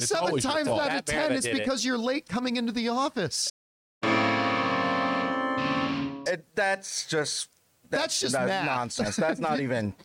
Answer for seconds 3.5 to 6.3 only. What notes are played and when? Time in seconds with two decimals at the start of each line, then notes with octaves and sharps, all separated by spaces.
4.03 A2 C#3 F#3 A#3 C4 D5 C6
5.58 D#2 C#3